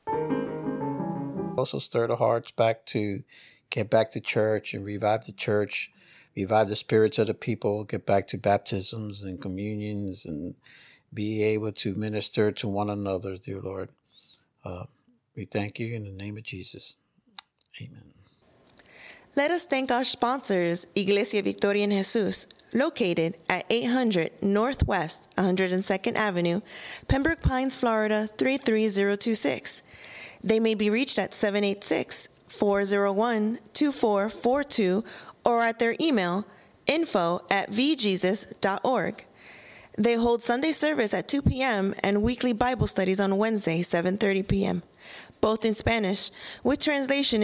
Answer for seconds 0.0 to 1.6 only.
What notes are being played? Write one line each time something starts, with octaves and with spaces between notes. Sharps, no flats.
A4
D#3 A#4
G#3 C4
D#3
G#3 C4
C#3 A4
E3 G3
C#3
E3 G3 G4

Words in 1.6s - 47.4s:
also stir the hearts back to get back to church and revive the church, revive the spirits of the people, get back to baptisms and communions, and be able to minister to one another, dear Lord. Uh, we thank you in the name of Jesus. Amen. Let us thank our sponsors, Iglesia Victoria Jesus, located at 800 Northwest 102nd Avenue, Pembroke Pines, Florida 33026. They may be reached at 786 401 2442 or at their email info at vjesus.org. They hold Sunday service at 2 p.m. and weekly Bible studies on Wednesday, 7:30 p.m., both in Spanish with translation